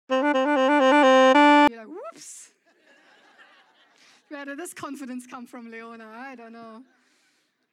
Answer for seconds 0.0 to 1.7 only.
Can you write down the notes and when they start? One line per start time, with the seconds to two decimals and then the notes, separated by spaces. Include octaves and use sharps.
0.10 C4
0.22 D4
0.34 C4
0.45 D4
0.56 C4
0.69 D4
0.80 C4
0.92 D4
1.03 C4
1.35 D4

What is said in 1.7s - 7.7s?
you're like, whoops. Where did this confidence come from, Leona? I don't know.